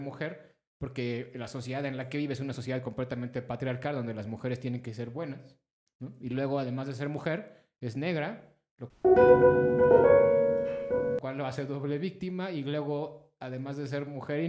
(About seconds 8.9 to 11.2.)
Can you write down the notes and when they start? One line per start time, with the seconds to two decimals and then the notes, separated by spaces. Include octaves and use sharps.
9.04 F#4
9.16 B4
9.29 B4
9.41 B4
9.79 B4
9.91 A#4
10.04 C#5
10.90 B4